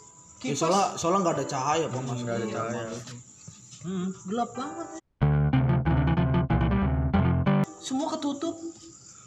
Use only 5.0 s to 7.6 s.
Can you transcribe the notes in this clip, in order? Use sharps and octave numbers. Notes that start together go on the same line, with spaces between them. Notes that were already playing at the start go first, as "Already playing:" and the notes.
D2 D3
D2 C3 C4
F3
D2 E3
C3
D3
E3
D2 C3 F3
F3
C2 A#2 E3
E3
G3
D2 C3
F2 C3 G3
F3
D3 G3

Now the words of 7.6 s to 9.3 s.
Semua ketutup.